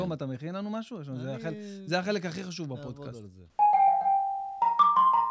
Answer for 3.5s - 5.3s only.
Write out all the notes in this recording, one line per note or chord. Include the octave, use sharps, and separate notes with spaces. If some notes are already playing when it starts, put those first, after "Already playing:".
G#5
G5
F5
G5
A#5
D6
C6
A#5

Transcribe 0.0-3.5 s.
תום, אתה מכין לנו משהו? לנו- זה אני החלק- זה החלק הכי חשוב בפודקאסט.